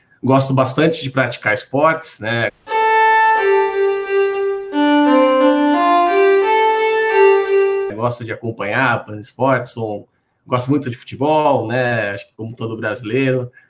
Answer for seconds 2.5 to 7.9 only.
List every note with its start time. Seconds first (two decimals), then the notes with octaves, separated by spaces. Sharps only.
2.68 A4
3.37 G4
3.71 G4
4.04 G4
4.73 D4
5.07 C4
5.41 D4
5.74 F4
6.08 G4
6.43 A4
6.77 A4
7.11 G4
7.45 G4